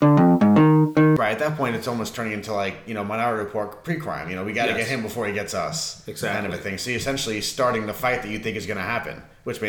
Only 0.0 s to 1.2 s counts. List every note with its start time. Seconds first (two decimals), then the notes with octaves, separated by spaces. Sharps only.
0.02 D3
0.17 F2
0.41 G#2
0.56 D#3
0.97 D#3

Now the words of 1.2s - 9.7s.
Right at that point, it's almost turning into like you know Minority Report pre-crime. You know, we got to Yes. get him before he gets us. Exactly. Kind of a thing. So you're essentially starting the fight that you think is going to happen, which may